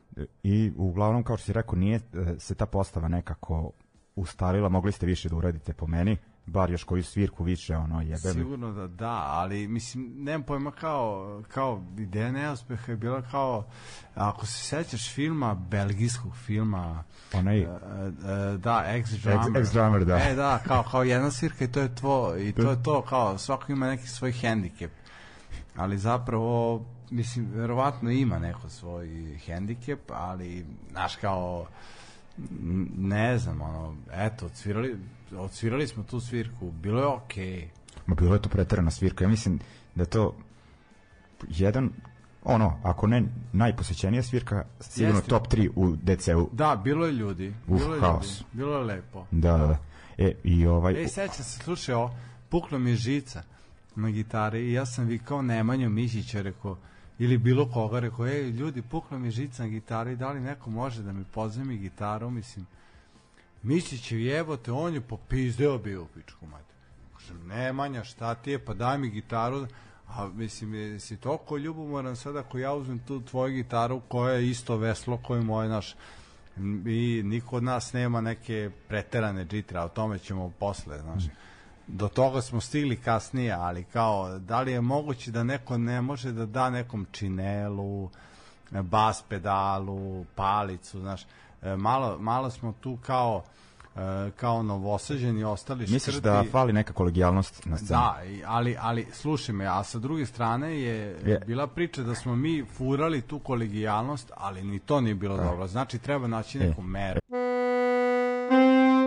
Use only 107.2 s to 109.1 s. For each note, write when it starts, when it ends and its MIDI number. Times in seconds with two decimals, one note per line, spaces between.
107.32 108.69 59
108.49 109.03 60